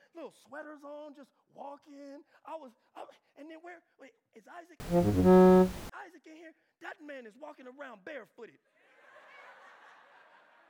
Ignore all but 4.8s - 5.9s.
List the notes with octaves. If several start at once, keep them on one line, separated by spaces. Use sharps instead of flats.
F3
G#2
F#2
F#3